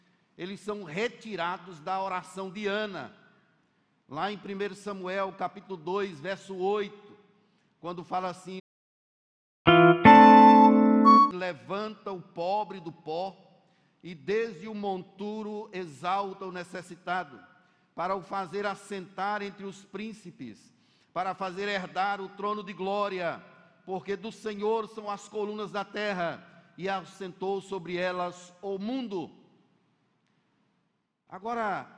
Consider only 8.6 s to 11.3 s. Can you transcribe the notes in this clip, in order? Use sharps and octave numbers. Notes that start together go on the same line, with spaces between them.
E3 F4
A3 C4 D4 A5
C#6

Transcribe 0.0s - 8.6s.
eles são retirados da oração de Ana. Lá em 1 Samuel, capítulo 2, verso 8, quando fala assim: